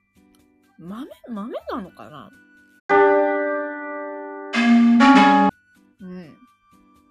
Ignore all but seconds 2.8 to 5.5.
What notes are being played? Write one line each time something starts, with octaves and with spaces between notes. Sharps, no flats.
D4 G4
A#3
C4 C#4
G3 G#4